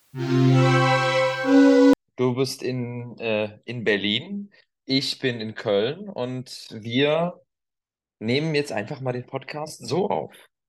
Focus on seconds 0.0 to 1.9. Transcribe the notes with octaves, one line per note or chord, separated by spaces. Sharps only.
C3 F4
C5 G5 B5 C#6 E6
C#4 B4